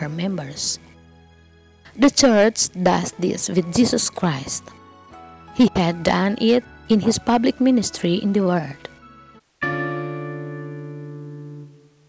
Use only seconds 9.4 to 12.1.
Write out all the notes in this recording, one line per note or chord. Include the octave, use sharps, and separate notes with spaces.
D3 C#4 F4 D5